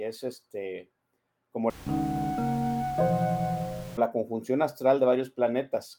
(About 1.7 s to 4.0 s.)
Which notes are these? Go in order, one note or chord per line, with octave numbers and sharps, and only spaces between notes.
C#2 D#3 C#4 D#4 F#5
C#3 A#3
B2 E3 F3 C5 D#5